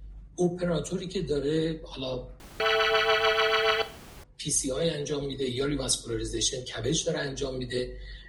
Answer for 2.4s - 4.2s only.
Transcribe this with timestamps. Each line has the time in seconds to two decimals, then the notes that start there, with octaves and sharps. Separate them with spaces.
2.60 A4 E5 G5 B5 C#6 F#6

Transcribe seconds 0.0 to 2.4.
اپراتوری که داره حالا